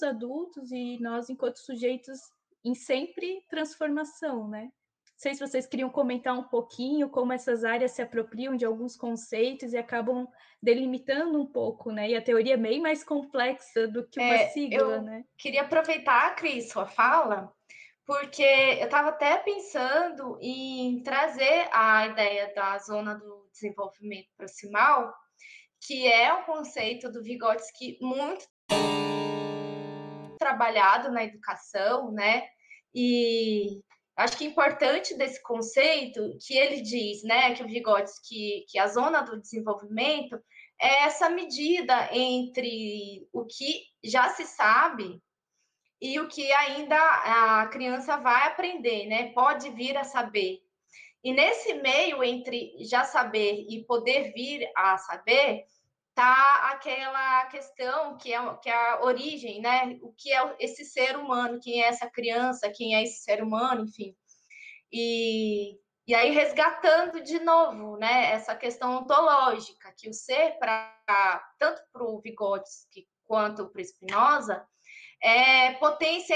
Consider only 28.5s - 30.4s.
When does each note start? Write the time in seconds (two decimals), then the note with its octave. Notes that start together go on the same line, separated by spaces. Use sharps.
28.70 D3 G3 G#3 D#4 A#5 B5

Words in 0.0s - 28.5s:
adultos e nós, enquanto sujeitos em sempre transformação, né? Não sei se vocês queriam comentar um pouquinho como essas áreas se apropriam de alguns conceitos e acabam delimitando um pouco, né? E a teoria é bem mais complexa do que uma é, sigla, eu né? Queria aproveitar, Cris, sua fala, porque eu estava até pensando em trazer a ideia da zona do desenvolvimento proximal, que é um conceito do Vygotsky muito